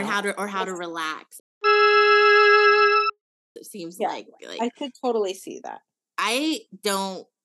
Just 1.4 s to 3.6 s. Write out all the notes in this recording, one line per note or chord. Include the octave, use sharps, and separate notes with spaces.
G#4 E6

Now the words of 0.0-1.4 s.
how to or how to relax.